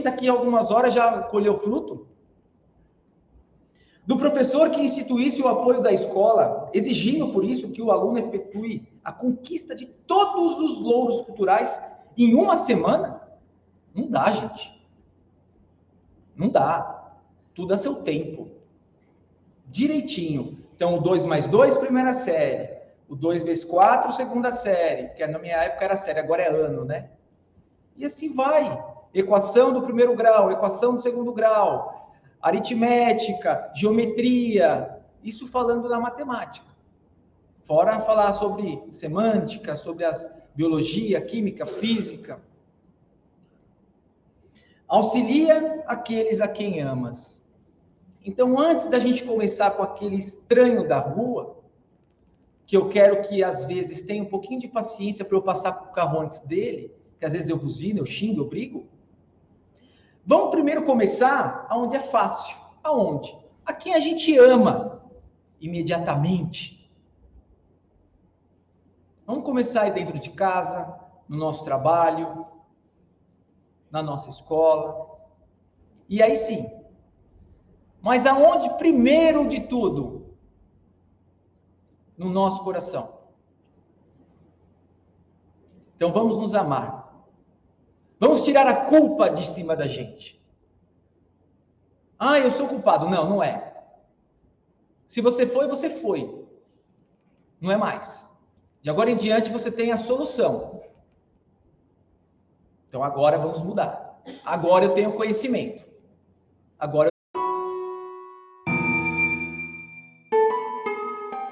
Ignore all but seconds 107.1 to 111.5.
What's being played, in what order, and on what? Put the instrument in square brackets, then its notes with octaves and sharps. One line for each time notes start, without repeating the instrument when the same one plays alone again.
[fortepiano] F#4 B5 C#6
[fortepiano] E2 A#2 [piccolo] D7
[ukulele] A4
B5
G#4
G5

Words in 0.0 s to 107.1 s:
e daqui a algumas horas já colher o fruto? Do professor que instituísse o apoio da escola, exigindo por isso que o aluno efetue a conquista de todos os louros culturais em uma semana? Não dá, gente. Não dá. Tudo a seu tempo. Direitinho. Então, o 2 mais 2, primeira série. O 2 vezes 4, segunda série. Que na minha época era série, agora é ano, né? E assim vai. Equação do primeiro grau, equação do segundo grau, aritmética, geometria. Isso falando na matemática. Fora falar sobre semântica, sobre as biologia, química, física. Auxilia aqueles a quem amas. Então, antes da gente começar com aquele estranho da rua, que eu quero que às vezes tenha um pouquinho de paciência para eu passar com o carro antes dele, que às vezes eu buzino, eu xingo, eu brigo. Vamos primeiro começar aonde é fácil. Aonde? A quem a gente ama imediatamente. Vamos começar aí dentro de casa, no nosso trabalho, na nossa escola. E aí sim. Mas aonde primeiro de tudo? No nosso coração. Então vamos nos amar. Vamos tirar a culpa de cima da gente. Ah, eu sou culpado. Não, não é. Se você foi, você foi. Não é mais. De agora em diante você tem a solução. Então agora vamos mudar. Agora eu tenho conhecimento. Agora